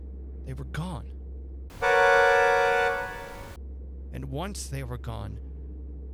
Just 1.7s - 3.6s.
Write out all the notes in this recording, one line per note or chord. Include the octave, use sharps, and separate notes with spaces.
A#4 B4 C#5 F#5 A5 D6